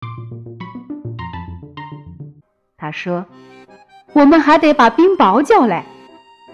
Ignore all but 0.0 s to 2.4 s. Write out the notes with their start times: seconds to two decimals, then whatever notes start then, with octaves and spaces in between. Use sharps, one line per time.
0.02 A#2 C6 D6
0.18 A#2
0.31 A#2
0.46 A#2
0.60 F#3 B5 C#6
0.75 B3
0.90 D4
1.05 A#2
1.19 F2 A#5 C6
1.33 F2 A5 B5
1.48 F2
1.62 D3
1.77 D3 A#5 C6
1.92 D3
2.06 F2
2.20 D3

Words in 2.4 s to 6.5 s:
他说：“我们还得把冰雹叫来。”